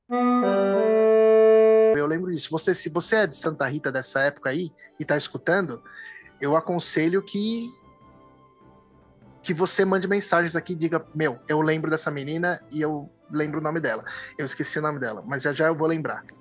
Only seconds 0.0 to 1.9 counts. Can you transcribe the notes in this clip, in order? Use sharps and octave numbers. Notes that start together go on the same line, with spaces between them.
B3
G3
A3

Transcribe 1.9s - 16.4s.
Eu lembro disso. Você, se você é de Santa Rita dessa época aí e tá escutando, eu aconselho que que você mande mensagens aqui e diga: Meu, eu lembro dessa menina e eu lembro o nome dela. Eu esqueci o nome dela, mas já já eu vou lembrar.